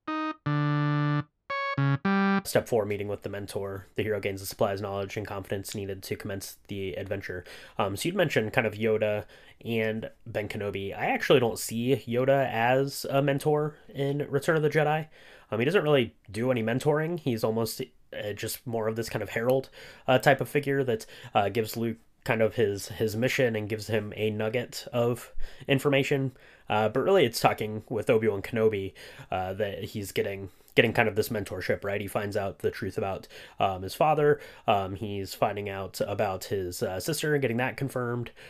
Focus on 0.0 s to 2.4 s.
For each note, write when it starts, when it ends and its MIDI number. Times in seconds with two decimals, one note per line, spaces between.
0.08 0.31 63
0.46 1.20 50
1.50 1.74 73
1.78 1.95 49
2.05 2.38 55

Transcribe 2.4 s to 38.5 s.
step four meeting with the mentor. The hero gains the supplies, knowledge, and confidence needed to commence the adventure. Um, so you'd mentioned kind of Yoda and Ben Kenobi. I actually don't see Yoda as a mentor in Return of the Jedi. Um, he doesn't really do any mentoring. He's almost uh, just more of this kind of herald uh, type of figure that uh, gives Luke kind of his his mission and gives him a nugget of information. Uh, but really, it's talking with Obi Wan Kenobi uh, that he's getting getting kind of this mentorship. Right, he finds out the truth about um, his father. Um, he's finding out about his uh, sister and getting that confirmed.